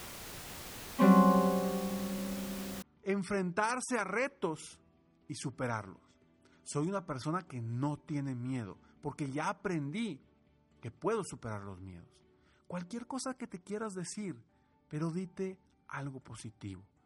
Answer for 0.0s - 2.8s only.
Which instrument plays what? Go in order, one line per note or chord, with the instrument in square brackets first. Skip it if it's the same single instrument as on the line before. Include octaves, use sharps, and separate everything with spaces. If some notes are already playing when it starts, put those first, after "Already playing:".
[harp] F#3 G3 C4 C#4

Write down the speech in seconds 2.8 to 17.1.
enfrentarse a retos y superarlos. Soy una persona que no tiene miedo, porque ya aprendí que puedo superar los miedos. Cualquier cosa que te quieras decir, pero dite algo positivo,